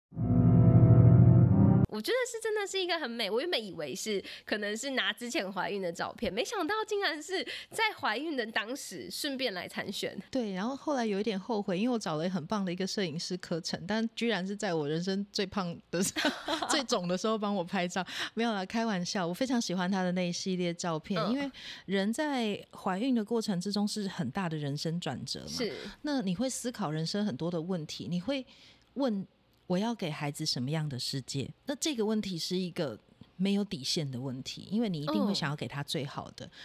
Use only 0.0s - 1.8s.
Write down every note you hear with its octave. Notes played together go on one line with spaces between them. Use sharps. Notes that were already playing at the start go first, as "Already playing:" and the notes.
A1 E2 G2 B2 E3 F3
F#2 B2 D#3 G3